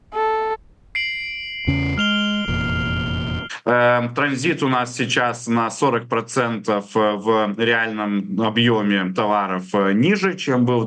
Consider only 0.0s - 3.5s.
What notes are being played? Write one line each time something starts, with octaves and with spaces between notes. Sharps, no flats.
A4
C7 D7 F#7
E2 C#3 C#4
G#3 F6 F7 G7
F1 E2 A#2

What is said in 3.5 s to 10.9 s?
Э, транзит у нас сейчас на 40% в реальном объеме товаров ниже, чем был в